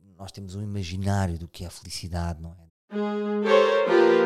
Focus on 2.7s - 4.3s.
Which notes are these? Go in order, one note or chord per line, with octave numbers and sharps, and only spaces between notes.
G#3 G#4
G4 A4 A#4 C5 C#5
F3 A#3 F4 G4 A#4 B4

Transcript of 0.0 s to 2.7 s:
Nós temos um imaginário do que é a felicidade, não é?